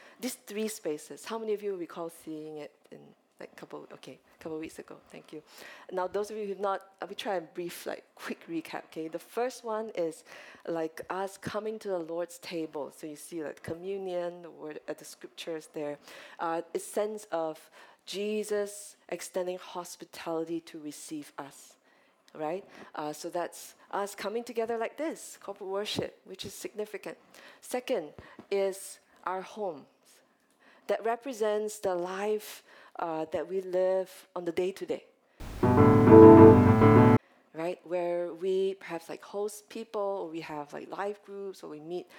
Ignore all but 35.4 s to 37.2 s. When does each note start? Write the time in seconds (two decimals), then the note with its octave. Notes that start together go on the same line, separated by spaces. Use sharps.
35.63 G2 B2
35.77 A2 D3
36.07 G2 B2 A3 E4 A4
36.22 A2 D3
36.37 G2 B2
36.67 A2
36.81 A2 D3
36.96 B2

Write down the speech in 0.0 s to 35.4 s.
these three spaces. How many of you recall seeing it in like a couple okay couple weeks ago. Thank you. Now those of you who've not will try and brief like quick recap okay? The first one is like us coming to the lord's table. So you see like communion the word at the scriptures there uh, a sense of jesus extending hospitality to receive us right? Uh, so that's us coming together like this corporate worship which is significant. Second is our home that represents the life uh, that we live on the day to day,